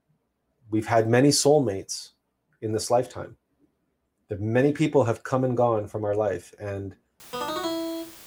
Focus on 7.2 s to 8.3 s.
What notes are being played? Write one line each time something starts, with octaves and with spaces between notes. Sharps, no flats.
B3
D4
D#4
F#4
E4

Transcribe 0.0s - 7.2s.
We've had many soulmates in this lifetime. That many people have come and gone from our life and